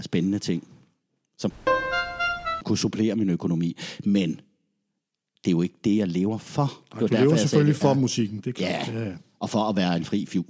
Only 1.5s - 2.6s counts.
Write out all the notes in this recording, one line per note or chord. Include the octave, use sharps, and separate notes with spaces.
C5
F5
F5
E5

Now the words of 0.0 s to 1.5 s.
af spændende ting, som